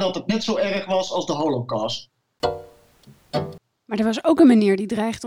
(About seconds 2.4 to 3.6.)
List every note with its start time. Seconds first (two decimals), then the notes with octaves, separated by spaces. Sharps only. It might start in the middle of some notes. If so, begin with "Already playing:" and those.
2.43 D4 F#4 A#4 B4 F5 A#5
3.34 G2 E3 G3 A3 D4 F#5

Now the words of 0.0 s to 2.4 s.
dat het net zo erg was als de Holocaust.